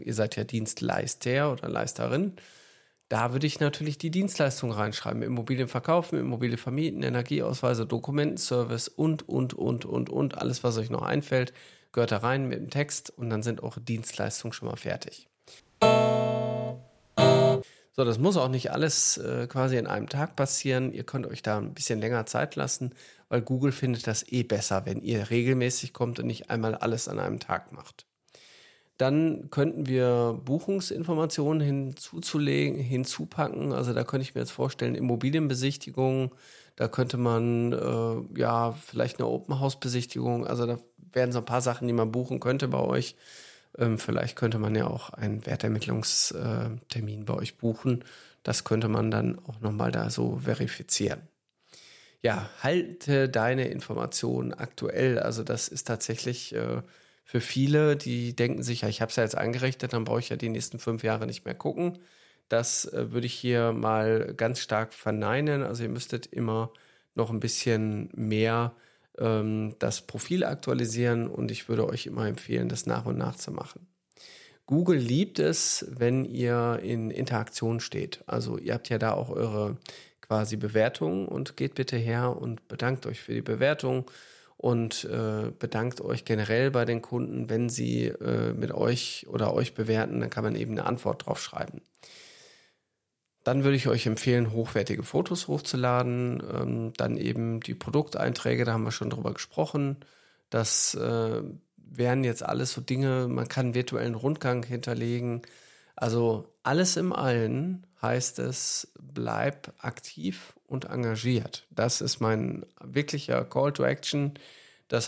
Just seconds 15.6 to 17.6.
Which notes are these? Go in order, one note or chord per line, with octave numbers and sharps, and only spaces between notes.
B2 A3 A4
A2 C3 E3 D#4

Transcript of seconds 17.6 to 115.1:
So, das muss auch nicht alles äh, quasi in einem Tag passieren. Ihr könnt euch da ein bisschen länger Zeit lassen, weil Google findet das eh besser, wenn ihr regelmäßig kommt und nicht einmal alles an einem Tag macht. Dann könnten wir Buchungsinformationen hinzuzulegen, hinzupacken. Also da könnte ich mir jetzt vorstellen, Immobilienbesichtigung, da könnte man äh, ja vielleicht eine Open House Besichtigung. Also da werden so ein paar Sachen, die man buchen könnte bei euch. Ähm, vielleicht könnte man ja auch einen Wertermittlungstermin bei euch buchen. Das könnte man dann auch nochmal da so verifizieren. Ja, halte deine Informationen aktuell. Also das ist tatsächlich äh, für viele, die denken sich, ja, ich habe es ja jetzt eingerichtet, dann brauche ich ja die nächsten fünf Jahre nicht mehr gucken. Das äh, würde ich hier mal ganz stark verneinen. Also ihr müsstet immer noch ein bisschen mehr ähm, das Profil aktualisieren und ich würde euch immer empfehlen, das nach und nach zu machen. Google liebt es, wenn ihr in Interaktion steht. Also ihr habt ja da auch eure quasi Bewertung und geht bitte her und bedankt euch für die Bewertung und äh, bedankt euch generell bei den Kunden. Wenn sie äh, mit euch oder euch bewerten, dann kann man eben eine Antwort drauf schreiben. Dann würde ich euch empfehlen, hochwertige Fotos hochzuladen. Ähm, dann eben die Produkteinträge, da haben wir schon drüber gesprochen. Das äh, wären jetzt alles so Dinge, man kann virtuellen Rundgang hinterlegen. Also alles im Allen heißt es, bleib aktiv und engagiert. Das ist mein wirklicher Call to Action. Das